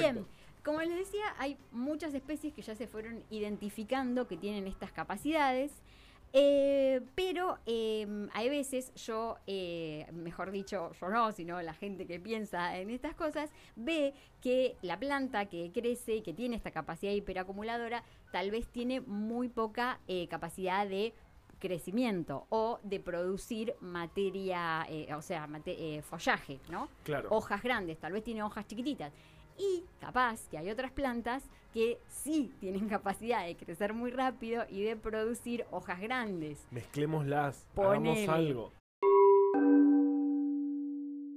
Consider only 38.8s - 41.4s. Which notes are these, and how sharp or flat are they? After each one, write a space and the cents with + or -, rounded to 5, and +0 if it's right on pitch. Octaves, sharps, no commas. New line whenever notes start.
G4 +20 B5 -15
D4 -40 B4 -40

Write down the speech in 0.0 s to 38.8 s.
Bien, como les decía, hay muchas especies que ya se fueron identificando que tienen estas capacidades. Eh, pero eh, hay veces yo, eh, mejor dicho, yo no, sino la gente que piensa en estas cosas, ve que la planta que crece y que tiene esta capacidad hiperacumuladora, tal vez tiene muy poca eh, capacidad de crecimiento o de producir materia, eh, o sea, mate- eh, follaje, ¿no? Claro. hojas grandes, tal vez tiene hojas chiquititas. Y capaz que hay otras plantas que sí tienen capacidad de crecer muy rápido y de producir hojas grandes. Mezclémoslas, Ponele. hagamos algo.